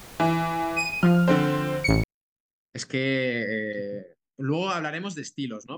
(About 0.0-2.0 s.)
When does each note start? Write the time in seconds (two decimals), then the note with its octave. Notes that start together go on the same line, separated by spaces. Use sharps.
0.20 E3
0.77 D#7
1.03 F3 F6
1.28 D3 C4 C5
1.84 A1 C#7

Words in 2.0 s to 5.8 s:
es que eh, luego hablaremos de estilos, ¿no?